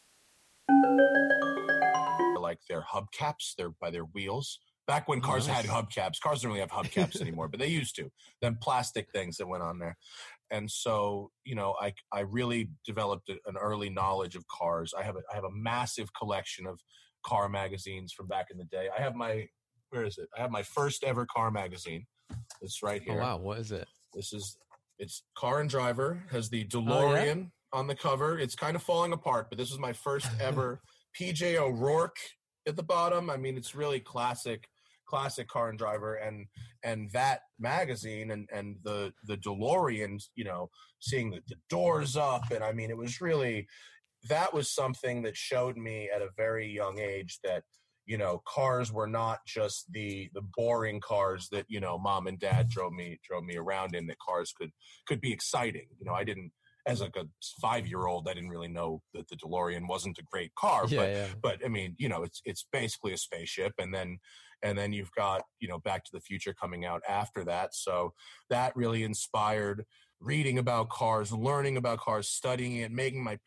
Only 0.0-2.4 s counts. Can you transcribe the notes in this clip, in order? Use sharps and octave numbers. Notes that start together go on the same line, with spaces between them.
C#4
B4
C#5
D5
D5
D6
G4
D5
F#5
C6
B5
F4